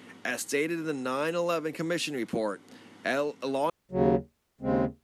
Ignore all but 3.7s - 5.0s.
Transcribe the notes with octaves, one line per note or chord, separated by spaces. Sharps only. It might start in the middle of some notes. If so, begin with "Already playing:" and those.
D#2 C#3 F#3
D#2 C#3 G#3 C4